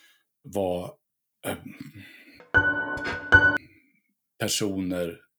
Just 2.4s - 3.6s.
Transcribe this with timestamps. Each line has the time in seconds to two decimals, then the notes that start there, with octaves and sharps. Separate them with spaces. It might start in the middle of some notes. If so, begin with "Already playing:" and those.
2.54 F#6
3.32 F#6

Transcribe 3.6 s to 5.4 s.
personer